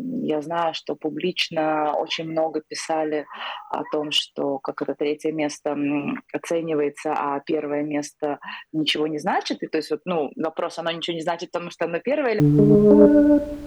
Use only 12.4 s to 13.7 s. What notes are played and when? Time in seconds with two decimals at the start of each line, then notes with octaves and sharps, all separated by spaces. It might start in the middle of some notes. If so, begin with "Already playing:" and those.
Already playing: D3
12.59 G#3
12.91 D4